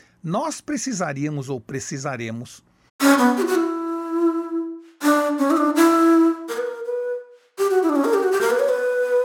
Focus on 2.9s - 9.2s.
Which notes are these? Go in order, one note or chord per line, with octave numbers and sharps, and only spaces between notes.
C#4
B3
G4
E4
F#4
E4
D4
C#4
E4
D4
E4
A#4
B4
A#4
B4
G4
F#4
E4
D4
C#4
A#4
G4
F#4
G4
A#4
B4
C#5
B4